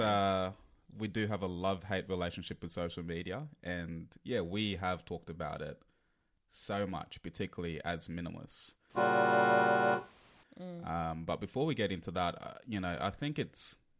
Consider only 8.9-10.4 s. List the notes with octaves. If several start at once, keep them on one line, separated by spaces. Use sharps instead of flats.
A#2 C#3 G3 F4 F#4